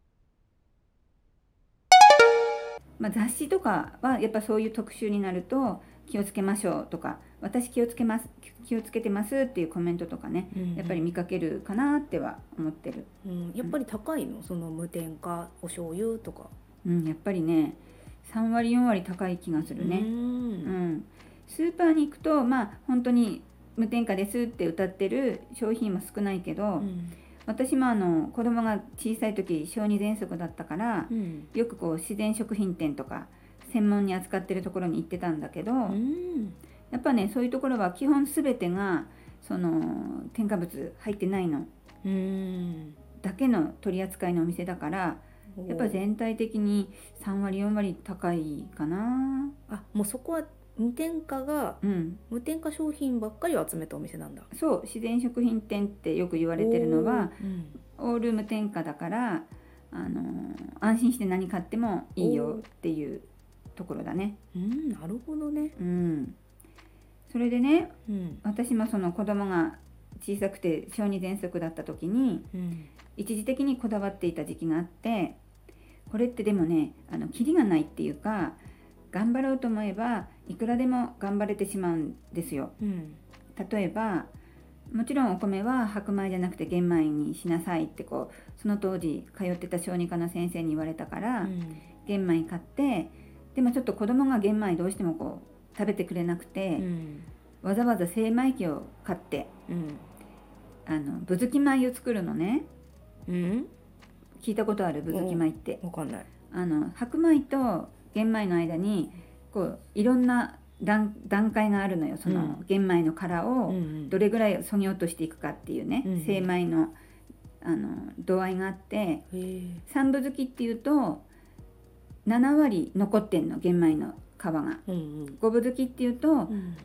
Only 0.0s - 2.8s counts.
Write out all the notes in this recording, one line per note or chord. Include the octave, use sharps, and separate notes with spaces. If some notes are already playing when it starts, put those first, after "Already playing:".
F#5
G#5
D5
A#4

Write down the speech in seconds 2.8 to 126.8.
まあ、雑誌とかはやっぱそういう特集になると気をつけましょうとか私気をつけます気をつけてますっていうコメントとかねうんやっぱり見かけるかなっては思ってる、うん、やっぱり高いの、その無添加お醤油とか。うん、やっぱりね 3割4割高い気がするうね、うんん、スーパーに行くとまあ本当に無添加ですって歌ってる商品も少ないけど、うん。私もあの子供が小さい時小児喘息だったから、うん。よくこう自然食品店とか専門に扱ってるところに行ってたんだけど、うん。やっぱねそういうところは基本全てがその添加物入ってないの。うん。だけの取り扱いのお店だからやっぱ全体的に 3割4割高いかな。あ、もうそこは無添加がうん。無添加商品ばっかりを集めたお店なんだ。そう自然食品店ってよく言われてるのはうん。オール無添加だからあの安心して何買ってもいいよっていうところだね。うん、なるほどね。うんそれでねうん。私もその子供が小さくて小児喘息だった時にうん。一時的にこだわっていた時期があってこれってでもねあのキリがないっていうか頑張ろうと思えばいくらでも頑張れてしまうんですようん。例えばもちろんお米は白米じゃなくて玄米にしなさいってこうその当時通ってた小児科の先生に言われたから、玄米買ってでもちょっと子供が玄米どうしてもこう食べてくれなくて、うん。わざわざ精米機を買ってうん。あのぶずき米を作るのねうん？聞いたことあるぶずき米ってわかんない。あの白米と玄米の間にこういろんな段段階があるのよそのうん玄米の殻をんどれぐらいそぎ落としていくかっていうね、うん精米のあの度合いがあって。三分好きっていうと 7割残ってんの玄米の皮がうんうん。五分好きっていうとうん。